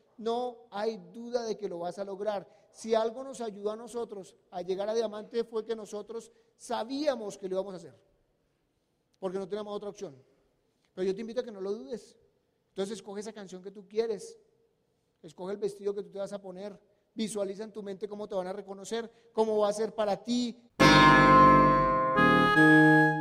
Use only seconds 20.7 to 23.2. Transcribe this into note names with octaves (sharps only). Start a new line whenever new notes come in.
G1 C3 D#3 C4
D#1 G#4
D#3 G#5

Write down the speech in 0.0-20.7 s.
no hay duda de que lo vas a lograr. Si algo nos ayudó a nosotros a llegar a diamante fue que nosotros sabíamos que lo íbamos a hacer, porque no teníamos otra opción. Pero yo te invito a que no lo dudes. Entonces escoge esa canción que tú quieres, escoge el vestido que tú te vas a poner, Visualiza en tu mente cómo te van a reconocer, cómo va a ser para ti